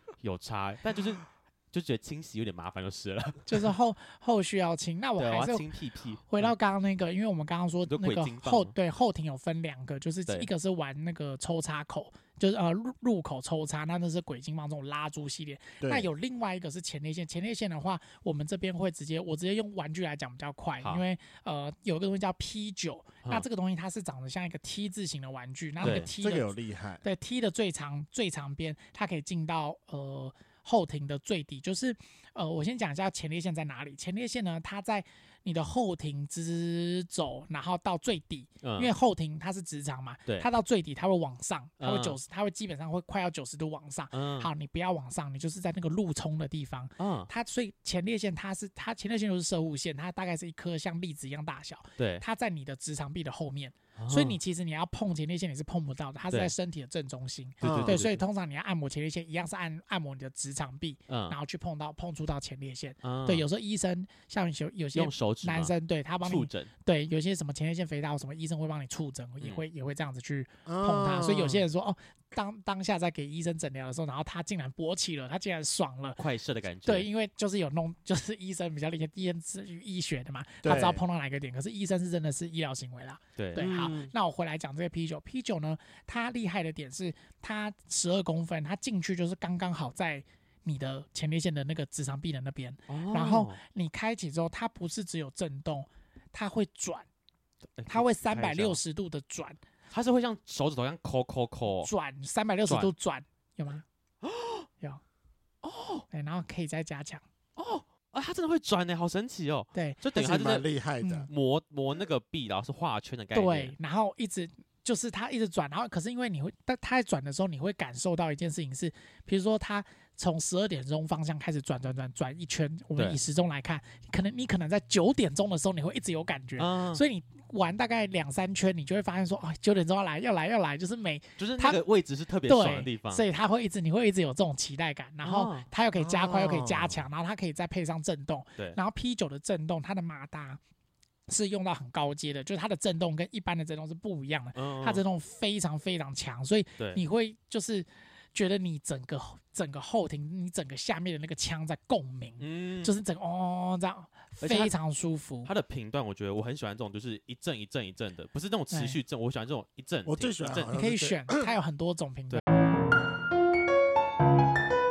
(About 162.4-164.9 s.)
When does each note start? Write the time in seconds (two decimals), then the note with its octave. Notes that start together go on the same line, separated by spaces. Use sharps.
162.47 A1
162.73 E1
162.92 F6
163.31 F4
163.53 C#7
163.68 C#5
163.96 A5
164.20 C#2
164.39 G#5
164.56 A6
164.70 B4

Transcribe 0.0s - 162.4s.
有差，但就是就觉得清洗有点麻烦就是了。就是后后续要清，那我还是清屁屁。回到刚刚那个，因为我们刚刚说那个后对后庭有分两个，就是一个是玩那个抽插口。就是呃入入口抽插，那那是鬼金棒这种拉珠系列。对那有另外一个是前列腺，前列腺的话，我们这边会直接我直接用玩具来讲比较快，因为呃有一个东西叫 P 九、嗯，那这个东西它是长得像一个 T 字形的玩具，那那个 T 的这个有厉害，对 T 的最长最长边，它可以进到呃。后庭的最低就是，呃，我先讲一下前列腺在哪里。前列腺呢，它在你的后庭直走，然后到最底，嗯、因为后庭它是直肠嘛，对，它到最底它会往上，它会九十、嗯，它会基本上会快要九十度往上。嗯、好，你不要往上，你就是在那个路冲的地方。嗯，它所以前列腺它是它前列腺就是摄物腺，它大概是一颗像粒子一样大小。对，它在你的直肠壁的后面。所以你其实你要碰前列腺你是碰不到的，它是在身体的正中心。对对对，所以通常你要按摩前列腺，一样是按按摩你的直肠壁，然后去碰到碰触到前列腺。对，有时候医生像有有些男生对他帮你触诊，对，有些什么前列腺肥大或什么医生会帮你触诊，也会也会这样子去碰它。所以有些人说哦，当当下在给医生诊疗的时候，然后他竟然勃起了，他竟然爽了，快射的感觉。对，因为就是有弄， 就是医生比较厉害，医生是医学的嘛，他知道碰到哪个点。可是医生是真的是医疗行为啦。对对，好。嗯、那我回来讲这个 P 九，P 九呢，它厉害的点是它十二公分，它进去就是刚刚好在你的前列腺的那个直肠壁的那边。哦、然后你开启之后，它不是只有震动，它会转，它会三百六十度的转，它是会像手指头一样抠抠抠转三百六十度转，有吗？哦，有哦，对，然后可以再加强哦。啊，它真的会转呢，好神奇哦！对，就等于它蛮厉害的，磨磨那个壁，然后是画圈的概念。对，然后一直就是它一直转，然后可是因为你会，但它在转的时候，你会感受到一件事情是，比如说它。从十二点钟方向开始转转转转一圈，我们以时钟来看，可能你可能在九点钟的时候你会一直有感觉，嗯、所以你玩大概两三圈，你就会发现说，哦，九点钟要来，要来，要来，就是每就是它的位置是特别爽的地方，所以它会一直，你会一直有这种期待感，然后它又可以加快，哦、又可以加强，然后它可以再配上震动，对，然后 P 九的震动，它的马达 是用到很高阶的，就是它的震动跟一般的震动是不一样的，嗯、它震动非常非常强，所以你会就是。觉得你整个整个后庭，你整个下面的那个腔在共鸣，嗯，就是整个哦这样非常舒服。它的频段，我觉得我很喜欢这种，就是一阵一阵一阵的，不是那种持续阵。我喜欢这种一阵。我最喜欢，你可以选，它有很多种频段。